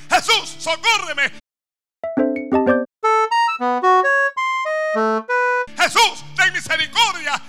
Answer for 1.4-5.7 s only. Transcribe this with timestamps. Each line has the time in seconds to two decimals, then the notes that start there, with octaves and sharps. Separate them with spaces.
2.04 E5
2.17 C4 D4 A4 C5 E5
2.36 C#7
2.52 C4 G4 D#5 A5
2.66 B3 C5 D5 D6 G6
3.04 A4
3.31 A#5
3.48 E6
3.60 B3
3.83 F#4
4.04 C#5
4.37 C6
4.65 D#5
4.95 A3
5.29 B4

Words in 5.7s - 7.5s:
Jesús, ten misericordia.